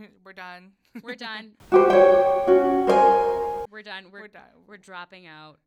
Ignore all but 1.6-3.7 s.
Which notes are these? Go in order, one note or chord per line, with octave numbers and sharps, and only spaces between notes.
F#4 G4 C5
C#5 G5
C#4 F#4
A#4 C5 D5 G#5